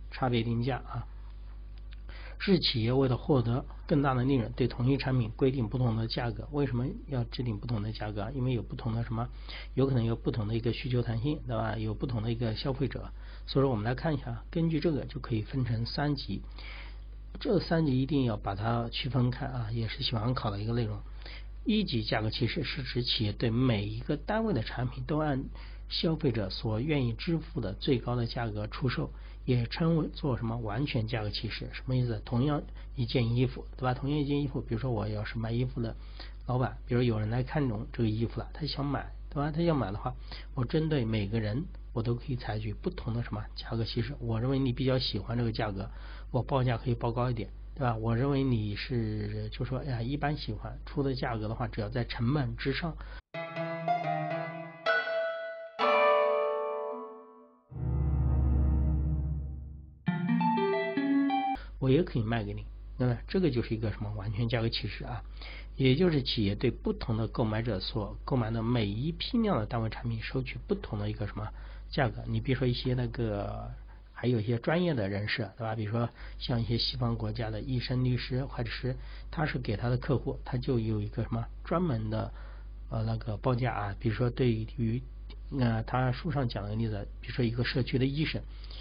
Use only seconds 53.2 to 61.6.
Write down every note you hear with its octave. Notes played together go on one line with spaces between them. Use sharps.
E3
E3
F5
D#3
E3
E5 F#6
A3 B3 D5
F#1 C#2 B2 D#3
F3
A#3
A5
G4
E5
C#4
G5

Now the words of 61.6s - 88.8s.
我也可以卖给你。那么这个就是一个什么完全价格歧视啊？也就是企业对不同的购买者所购买的每一批量的单位产品收取不同的一个什么价格？你比如说一些那个，还有一些专业的人士，对吧？比如说像一些西方国家的医生、律师，或者是他是给他的客户，他就有一个什么专门的呃那个报价啊。比如说对于呃他书上讲的例子，比如说一个社区的医生。